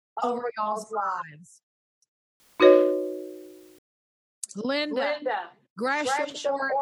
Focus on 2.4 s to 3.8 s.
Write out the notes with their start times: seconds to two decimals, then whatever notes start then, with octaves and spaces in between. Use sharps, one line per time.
2.60 D#4 F#4 B4 C#5 D#5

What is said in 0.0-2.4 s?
over y'all's lives.